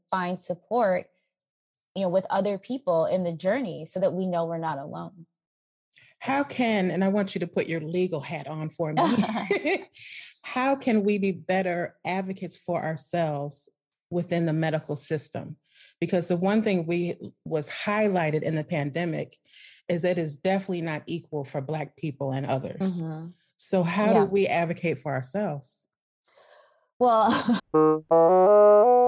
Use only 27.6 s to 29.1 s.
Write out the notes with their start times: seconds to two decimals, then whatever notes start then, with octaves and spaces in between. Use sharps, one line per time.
27.74 D#3
28.11 E3
28.29 F#3
28.47 G#3
28.84 B3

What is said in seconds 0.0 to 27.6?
find support you know with other people in the journey so that we know we're not alone. How can and i want you to put your legal hat on for me. How can we be better advocates for ourselves within the medical system? Because the one thing we was highlighted in the pandemic is that it's definitely not equal for black people and others. Mm-hmm. so how yeah. do we advocate for ourselves well,